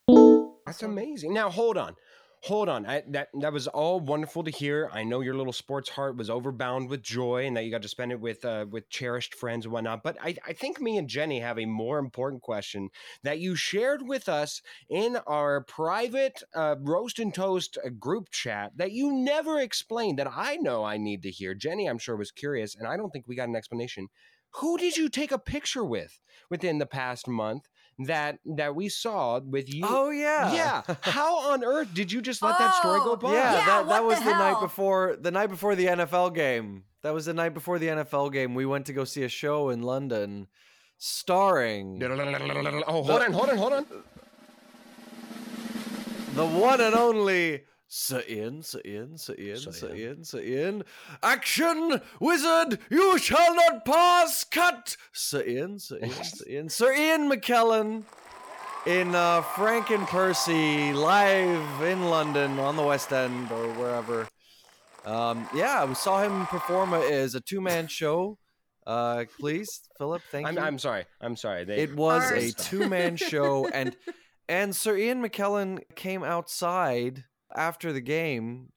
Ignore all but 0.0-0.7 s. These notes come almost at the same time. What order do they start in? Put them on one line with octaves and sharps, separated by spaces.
B3 D#4 A4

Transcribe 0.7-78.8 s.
That's amazing. Now hold on. Hold on. I, that that was all wonderful to hear. I know your little sports heart was overbound with joy, and that you got to spend it with uh, with cherished friends and whatnot. But I, I think me and Jennie have a more important question that you shared with us in our private uh, roast and toast uh, group chat that you never explained. That I know I need to hear. Jennie, I'm sure was curious, and I don't think we got an explanation. Who did you take a picture with within the past month that that we saw with you? Oh yeah, Yeah. How on earth did you just let that oh, story go Oh, by? Yeah, Yeah, that, that was the the, night before the night before the NFL game. That was the night before the NFL game. We went to go see a show in London starring Oh, hold on, hold on, hold on. the one and only Sir Ian, Sir Ian, Sir Ian, Sir Sir Ian. Ian, Sir Ian. Action, wizard, you shall not pass. Cut, Sir Ian, Sir Ian, Sir Ian, Sir Ian McKellen in uh, Frank and Percy live in London on the West End or wherever. Um, yeah, we saw him perform a, as a two-man show. Uh, please, Philip, thank I'm, you. I'm sorry. I'm sorry. They, It was a two man show, and and Sir Ian McKellen came outside after the game.